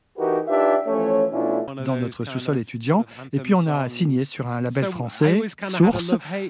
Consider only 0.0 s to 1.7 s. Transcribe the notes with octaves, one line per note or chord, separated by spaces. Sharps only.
E3 D#4 F#4 G4 A#4 B4
D4 D#4 F4 G4 B4 E5
E3 F3 A3 C#4 C#5
B2 A3 C#4 D4 E4 F4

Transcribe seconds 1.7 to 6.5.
dans notre sous-sol étudiant. Et puis on a signé sur un label français, Source.